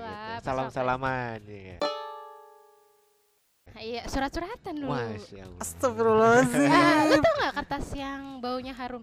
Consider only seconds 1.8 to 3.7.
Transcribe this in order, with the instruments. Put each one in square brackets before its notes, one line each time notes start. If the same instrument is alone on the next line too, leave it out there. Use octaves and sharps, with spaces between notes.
[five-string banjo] G#4 A4 D5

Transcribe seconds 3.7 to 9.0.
apa- Iya, surat-suratan dulu. Masya Allah. Astagfirullahaladzim. Ah, lu tau gak kertas yang baunya harum?